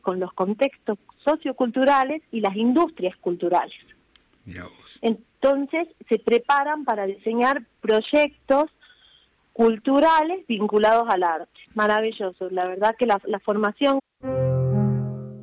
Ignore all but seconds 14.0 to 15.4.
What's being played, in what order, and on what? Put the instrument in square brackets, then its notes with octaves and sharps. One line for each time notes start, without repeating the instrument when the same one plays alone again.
[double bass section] F2 C3 C4
G#3